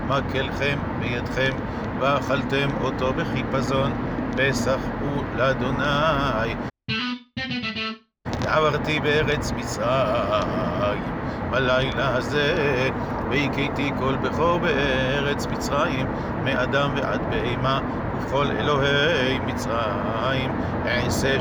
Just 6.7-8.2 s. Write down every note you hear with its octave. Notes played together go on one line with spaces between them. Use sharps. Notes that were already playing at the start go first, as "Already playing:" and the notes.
A3
B3
C4
B3
A3
A3